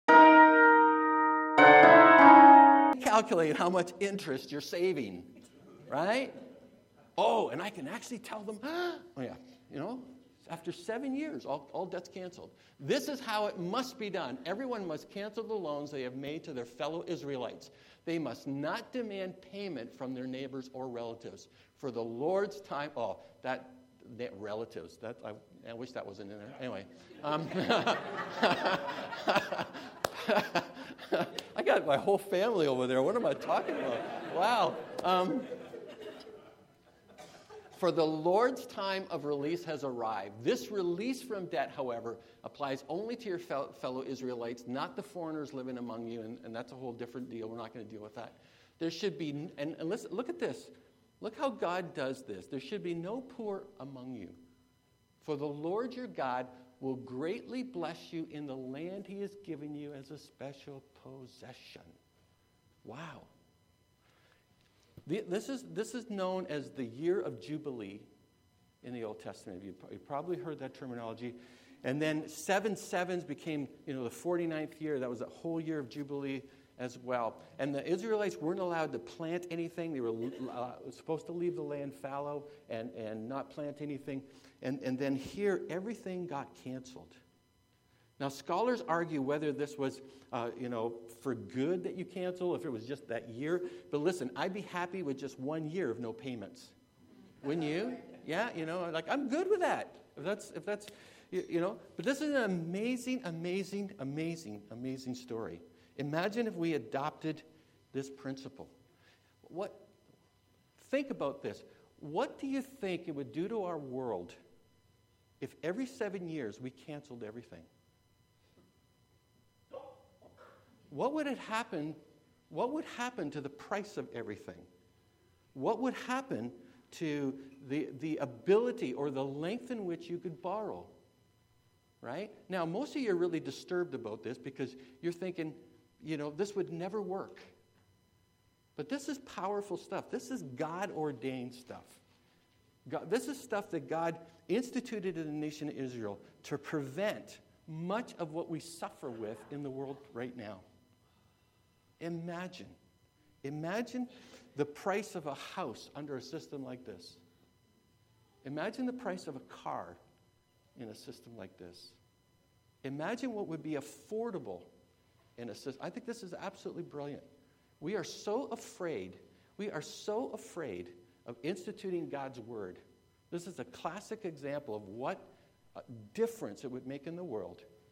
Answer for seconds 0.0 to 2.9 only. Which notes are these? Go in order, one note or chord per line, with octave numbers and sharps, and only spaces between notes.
D#4 A#4
D3 C5 F#5
D#4 E4
C#4 D#4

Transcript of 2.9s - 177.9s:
calculating how much interest you're saving, right? Oh, and I can actually tell them, oh, yeah, you know, after seven years, all, all debts canceled. This is how it must be done. Everyone must cancel the loans they have made to their fellow Israelites. They must not demand payment from their neighbors or relatives. For the Lord's time, oh, that, that relatives, that, I, I, wish that wasn't in there. Anyway. Um, I got my whole family over there. What am I talking about? Wow. Um, for the Lord's time of release has arrived. This release from debt, however, applies only to your fellow Israelites, not the foreigners living among you, and, and that's a whole different deal. We're not going to deal with that. There should be, and, and listen, look at this. Look how God does this. There should be no poor among you. For the Lord your God will greatly bless you in the land he has given you as a special possession. Wow. This is, this is known as the year of Jubilee in the Old Testament. You probably heard that terminology. And then seven sevens became, you know, the 49th year. That was a whole year of Jubilee as well. And the Israelites weren't allowed to plant anything. They were uh, supposed to leave the land fallow and, and not plant anything. And, and then here, everything got canceled. Now, scholars argue whether this was, uh, you know, for good that you cancel, if it was just that year. But listen, I'd be happy with just one year of no payments. Wouldn't you? Yeah, you know, like I'm good with that. If that's, if that's, you, you know. But this is an amazing, amazing, amazing, amazing story. Imagine if we adopted this principle. What? Think about this. What do you think it would do to our world if every seven years we canceled everything? what would it happen? What would happen to the price of everything? What would happen to the, the ability or the length in which you could borrow? Right? Now, most of you are really disturbed about this because you're thinking, you know, this would never work. But this is powerful stuff. This is God ordained stuff. God, this is stuff that God instituted in the nation of Israel to prevent much of what we suffer with in the world right now. Imagine. Imagine the price of a house under a system like this. Imagine the price of a car in a system like this. Imagine what would be affordable in a system. I think this is absolutely brilliant. We are so afraid, we are so afraid of instituting God's word. This is a classic example of what uh, difference it would make in the world